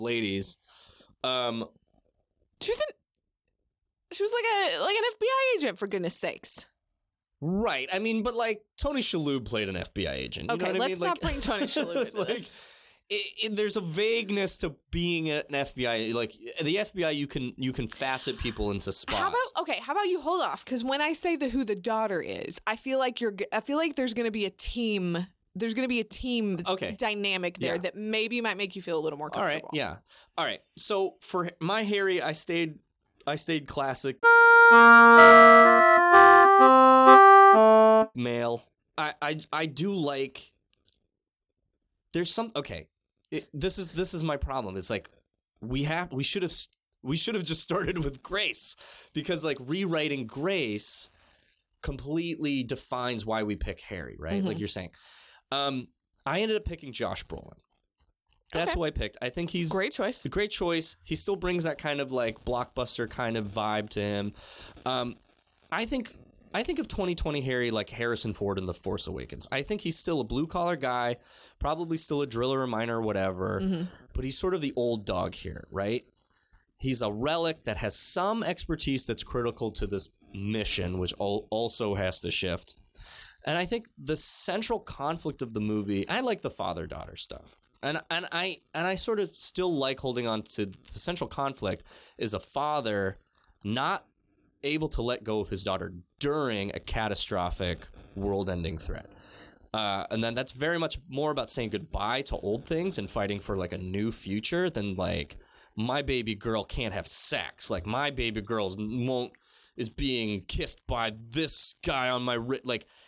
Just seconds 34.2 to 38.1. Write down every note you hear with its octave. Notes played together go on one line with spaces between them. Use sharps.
A#4
A#3
E5
F4
G4
C4
G4
A3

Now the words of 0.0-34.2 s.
ladies. Um, She was an, she was like a like an FBI agent for goodness sakes. right. I mean, but like Tony Shalhoub played an FBI agent. You Okay, know what let's I mean? not bring Tony Shalhoub into like, this. It, it, there's a vagueness to being an FBI. Like the FBI, you can you can facet people into spots. How about okay? How about you hold off? Because when I say the who the daughter is, I feel like you're. I feel like there's going to be a team. There's going to be a team Okay. dynamic there Yeah. that maybe might make you feel a little more All right, comfortable. yeah. All right. So for my Harry, I stayed I stayed classic